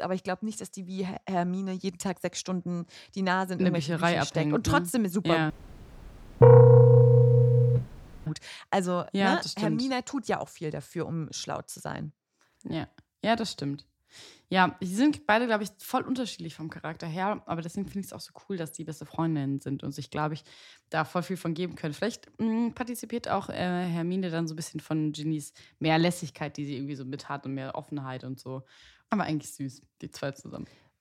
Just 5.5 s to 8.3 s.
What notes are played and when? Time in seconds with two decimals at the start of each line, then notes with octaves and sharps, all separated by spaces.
6.41 B2 A#4 B4